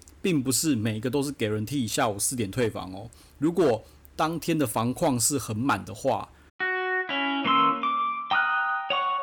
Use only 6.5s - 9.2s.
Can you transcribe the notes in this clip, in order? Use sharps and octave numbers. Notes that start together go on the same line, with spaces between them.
F#4
C#4 E4
E3 A#3 C#4 C6 E6
D6
G5 A#5 D#6 F6 F#6
C#5 F#5 C#6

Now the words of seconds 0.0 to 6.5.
并不是每一个都是 guarantee 下午四点退房哦。如果当天的房况是很满的话，